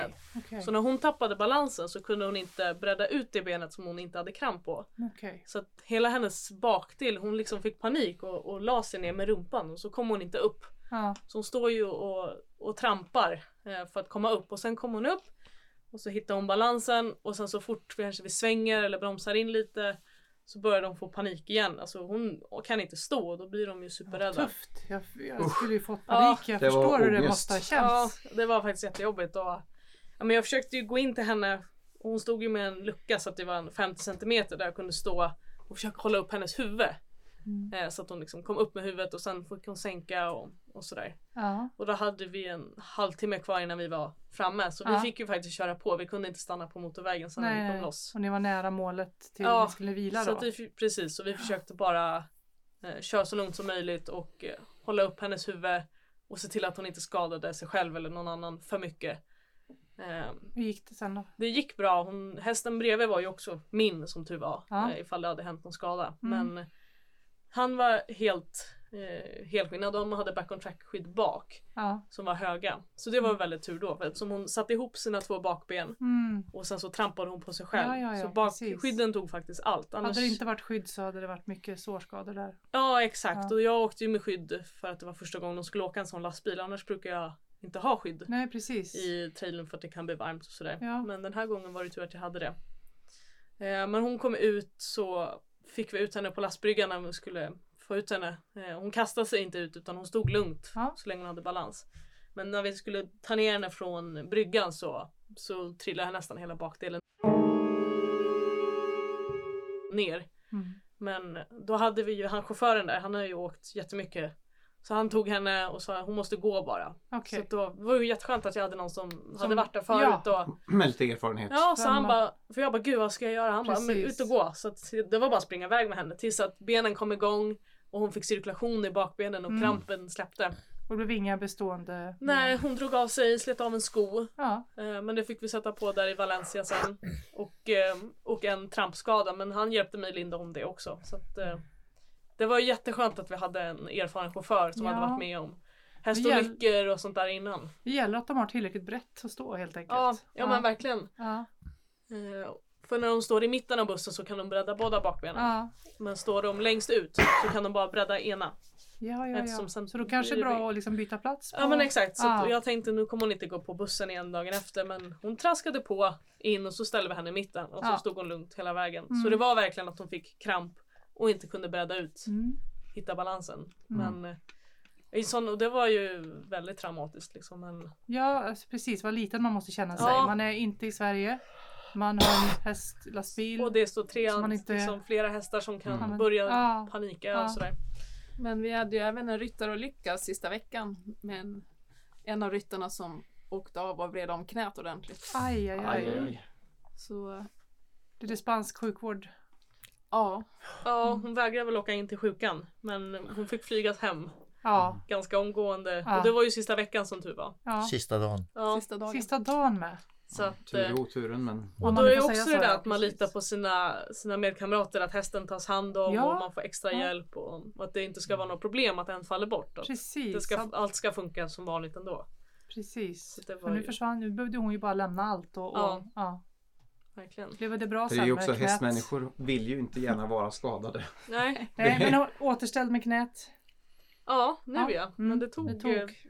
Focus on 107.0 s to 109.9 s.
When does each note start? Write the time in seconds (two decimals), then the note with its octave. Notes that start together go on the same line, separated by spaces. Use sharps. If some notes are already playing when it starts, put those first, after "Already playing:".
107.24 D#3 G#3 A3 G4 G#4 C#5